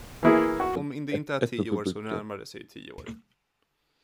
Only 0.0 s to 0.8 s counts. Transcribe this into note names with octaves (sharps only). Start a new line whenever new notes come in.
E3 A#3 E4 G#4
F#4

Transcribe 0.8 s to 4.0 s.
om det inte är ett- 10 år så 1.7.3. närmar det sig 10 år.